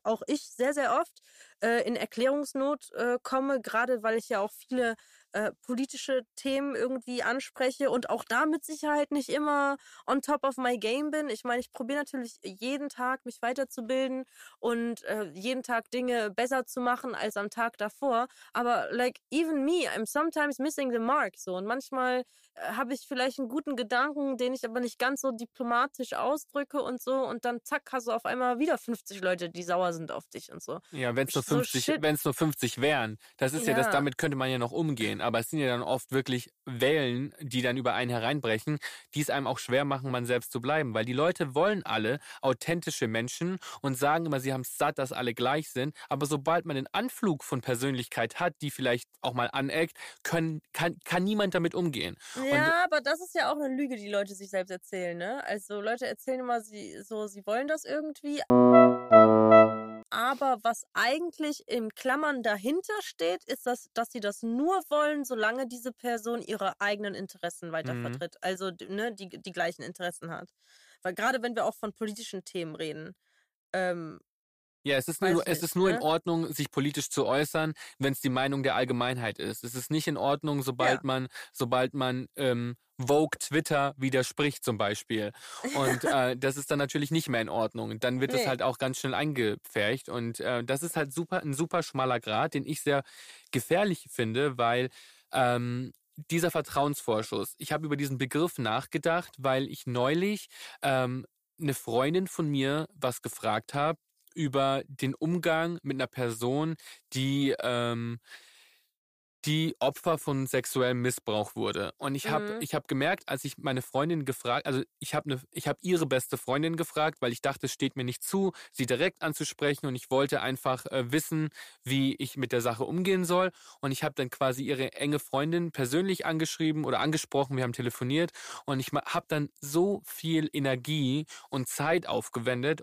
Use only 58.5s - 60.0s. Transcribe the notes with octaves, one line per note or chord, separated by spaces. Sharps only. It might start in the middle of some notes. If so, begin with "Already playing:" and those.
Already playing: B2
E5
A2 E5
E5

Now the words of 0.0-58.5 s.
auch ich sehr, sehr oft äh, in Erklärungsnot äh, komme, gerade weil ich ja auch viele äh, politische Themen irgendwie anspreche und auch da mit Sicherheit nicht immer on top of my game bin. Ich meine, ich probiere natürlich jeden Tag mich weiterzubilden und äh, jeden Tag Dinge besser zu machen als am Tag davor. Aber like even me, I'm sometimes missing the mark. So und manchmal äh, habe ich vielleicht einen guten Gedanken, den ich aber nicht ganz so diplomatisch ausdrücke und so und dann zack hast du auf einmal wieder 50 Leute, die sauer sind auf dich und so. Ja, wenn es nur 50, so wenn es nur 50 wären, das ist ja. ja das, damit könnte man ja noch umgehen. Aber es sind ja dann oft wirklich Wellen, die dann über einen hereinbrechen, die es einem auch schwer machen, man selbst zu bleiben. Weil die Leute wollen alle authentische Menschen und sagen immer, sie haben es satt, dass alle gleich sind. Aber sobald man den Anflug von Persönlichkeit hat, die vielleicht auch mal aneckt, können, kann, kann niemand damit umgehen. Ja, und, aber das ist ja auch eine Lüge, die Leute sich selbst erzählen. Ne? Also Leute erzählen immer, sie so, sie wollen das irgendwie,